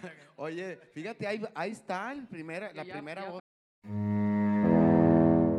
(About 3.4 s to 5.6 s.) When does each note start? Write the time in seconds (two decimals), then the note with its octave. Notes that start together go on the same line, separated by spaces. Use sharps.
3.88 G#2
4.63 E2